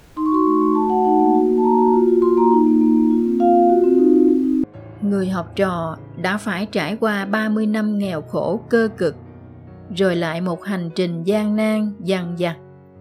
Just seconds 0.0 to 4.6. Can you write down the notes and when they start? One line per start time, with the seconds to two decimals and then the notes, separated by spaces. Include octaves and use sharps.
0.17 D#4 C6
0.26 C#6
0.32 F#4 C6
0.46 A3
0.61 A3
0.75 F#4 A5
0.90 F#4 F#5
1.05 D#4 F#5
1.20 A#3
1.35 F#4
1.49 A#3
1.58 A5
1.64 A#3 A#5
1.78 F#4
1.93 F4
2.07 F4
2.22 F4 C6
2.37 A#3 A#5
2.52 D#4
2.67 A#3
2.81 A#3
2.96 A#3
3.11 F4
3.25 C4
3.40 F4 F5
3.55 F4
3.69 F#4
3.84 C4
3.98 D#4
4.14 C4
4.28 C4
4.43 D#4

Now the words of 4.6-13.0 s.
người học trò đã phải trải qua 30 năm nghèo khổ cơ cực, rồi lại một hành trình gian nan, dằn vặt